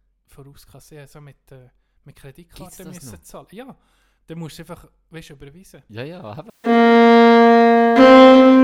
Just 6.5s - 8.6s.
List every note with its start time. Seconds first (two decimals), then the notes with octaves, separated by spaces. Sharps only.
6.66 A#3
7.96 C4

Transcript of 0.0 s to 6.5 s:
Vorauskasse, ja, so mit, äh, mit Kreditkarte das müssen noch? zahlen. Ja, dann musst du einfach, weißt du, überweisen. Ja, ja, eben.